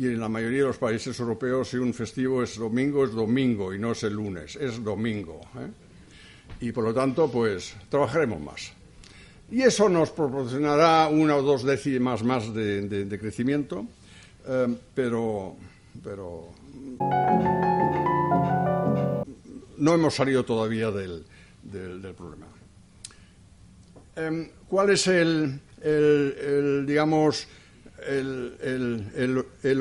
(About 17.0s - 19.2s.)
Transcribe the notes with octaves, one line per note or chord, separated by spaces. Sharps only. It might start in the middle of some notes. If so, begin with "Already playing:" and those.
Already playing: C#3 F#3 B3 G#5
F#5
F#5
F2 C#3 F#3 A3 G#5
A5
G#5
F2 D3 F3 A5
A5
B5
F2 C#3 F#3 C#4 F5
F#5
D5
F#2 C#3 G#3 B3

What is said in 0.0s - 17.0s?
en la mayoría de los países europeos si un festivo es domingo, es domingo y no es el lunes, es domingo. ¿eh? Y por lo tanto, pues trabajaremos más. Y eso nos proporcionará una o dos décimas más de, crecimiento, eh, pero, pero